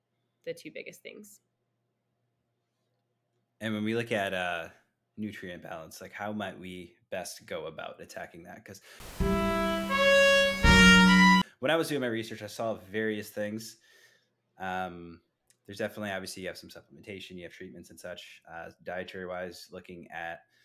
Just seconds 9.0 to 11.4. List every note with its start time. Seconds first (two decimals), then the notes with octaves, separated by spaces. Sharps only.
9.20 G3 E4
9.91 C#5
10.64 F#3 D4 A#4
11.08 B5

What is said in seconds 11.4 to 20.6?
when I was doing my research, I saw various things. Um, there's definitely obviously you have some supplementation, you have treatments and such. Uh, dietary wise, looking at